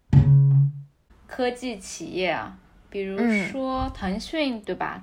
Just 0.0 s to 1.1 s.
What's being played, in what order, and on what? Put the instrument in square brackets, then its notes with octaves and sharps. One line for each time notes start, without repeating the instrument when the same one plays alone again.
[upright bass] C#3